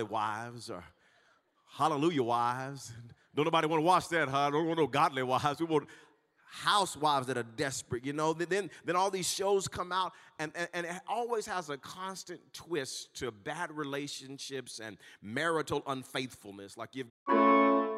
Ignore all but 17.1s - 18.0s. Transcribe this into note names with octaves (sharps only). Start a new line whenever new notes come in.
A3 C#4 F4 B5 C#6 G#6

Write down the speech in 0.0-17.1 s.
Wives or Hallelujah Wives. Don't nobody want to watch that, huh? Don't want no godly wives. We want housewives that are desperate, you know. Then, then all these shows come out, and, and, and, it always has a constant twist to bad relationships and marital unfaithfulness. Like you've